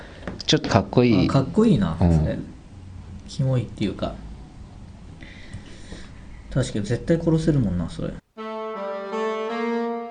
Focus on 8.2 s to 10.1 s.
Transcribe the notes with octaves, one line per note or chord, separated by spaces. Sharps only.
A3
G3
A3
A#3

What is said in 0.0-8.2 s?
ちょっとかっこいい。あかっこいいな、うん。キモいっていうか。確かに絶対殺せるもんなそれ。